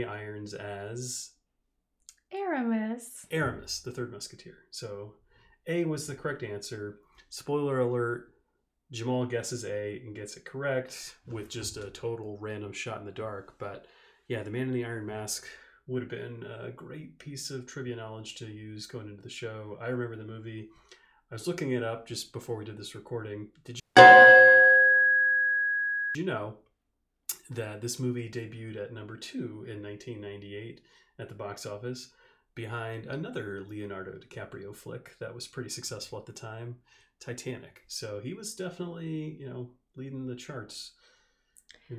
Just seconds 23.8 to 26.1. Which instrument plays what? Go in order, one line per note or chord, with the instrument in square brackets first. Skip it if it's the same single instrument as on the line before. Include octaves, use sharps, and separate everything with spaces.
[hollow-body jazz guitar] C5 F#5 [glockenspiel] G#6